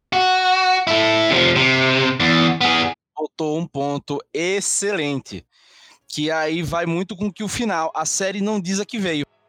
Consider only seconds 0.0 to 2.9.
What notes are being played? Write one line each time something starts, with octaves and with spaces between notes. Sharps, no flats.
F#4
A3 E4
C3 F3
C3
E2
B3 G#4